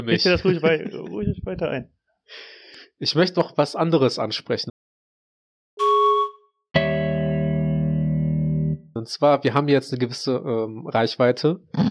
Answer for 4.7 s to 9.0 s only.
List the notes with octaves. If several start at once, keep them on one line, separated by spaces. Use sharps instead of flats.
G#4 C#6
D#2 G3 C#5 E5